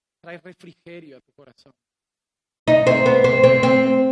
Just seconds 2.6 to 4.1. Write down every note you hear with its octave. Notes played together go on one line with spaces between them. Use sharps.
D#4
C4
B3
C4
C4
C4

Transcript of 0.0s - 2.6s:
trae refrigerio a tu corazón.